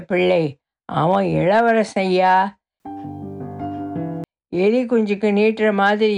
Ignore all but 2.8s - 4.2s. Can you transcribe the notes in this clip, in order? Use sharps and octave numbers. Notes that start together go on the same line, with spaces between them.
G2 G5
G1
G3
G1
G2 F5
G2
E3